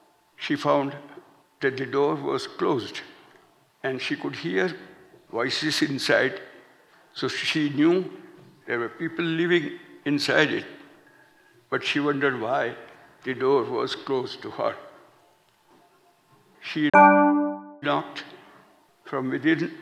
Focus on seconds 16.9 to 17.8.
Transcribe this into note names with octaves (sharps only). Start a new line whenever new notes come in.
G3 D4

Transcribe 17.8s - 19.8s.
knocked. From within,